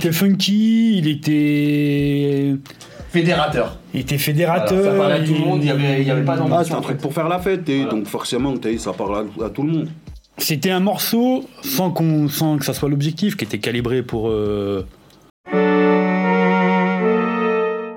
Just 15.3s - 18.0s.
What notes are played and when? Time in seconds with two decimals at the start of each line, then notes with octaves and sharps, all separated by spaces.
15.48 F#3 D4 A4
16.24 A#4
16.99 A#3 A4 D#5